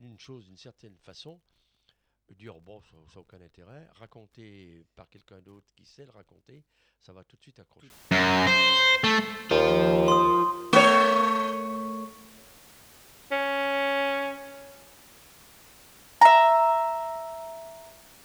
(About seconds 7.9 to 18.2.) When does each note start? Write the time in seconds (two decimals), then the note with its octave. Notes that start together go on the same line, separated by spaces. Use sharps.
8.11 F#2
8.47 C5
9.04 A3
9.51 D#2 F4 C5
10.08 C6 D#6
10.73 A3 C#5
13.32 C#4
16.21 E5 A#5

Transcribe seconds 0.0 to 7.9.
une chose d'une certaine façon, dire bon, ça n'a aucun intérêt. Raconter par quelqu'un d'autre qui sait le raconter, ça va tout de suite accrocher.